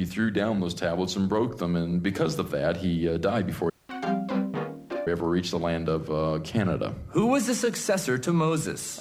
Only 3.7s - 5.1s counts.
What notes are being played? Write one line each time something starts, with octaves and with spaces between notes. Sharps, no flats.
C4 F#4 F#5
F3 G3 G#3 C4 G4 F5
G3 C4 B4 C5
D#3 G#3 A#3 B3 C#4 F4
C4 D4 F4 C5 D5